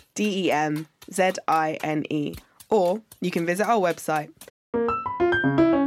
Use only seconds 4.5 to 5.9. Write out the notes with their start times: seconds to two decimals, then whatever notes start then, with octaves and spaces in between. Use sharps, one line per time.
4.74 A#3
4.88 E6
5.06 B5
5.20 F4
5.32 G6
5.44 C#3
5.58 E4
5.73 C#4